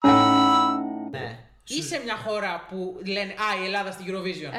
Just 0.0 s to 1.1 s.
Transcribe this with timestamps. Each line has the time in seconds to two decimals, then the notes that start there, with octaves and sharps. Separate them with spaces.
0.04 A2 C#4 D#4 C#5 F#5 G#5 B5 E6